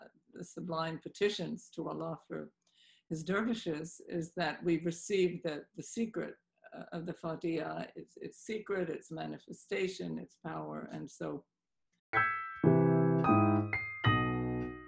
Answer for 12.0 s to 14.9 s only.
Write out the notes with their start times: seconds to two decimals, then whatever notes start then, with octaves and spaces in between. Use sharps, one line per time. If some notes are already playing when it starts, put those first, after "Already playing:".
12.13 E6 G6 G#6 B6 C#7
12.64 C3 E3
13.24 G#2 E4 G5 D#6
13.73 C7
14.04 B1 B2 D#6 A#6 F#7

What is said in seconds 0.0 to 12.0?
the sublime petitions to Allah for his dervishes, is that we receive the, the secret uh, of the Fatiha. It's, it's secret, its manifestation, its power, and so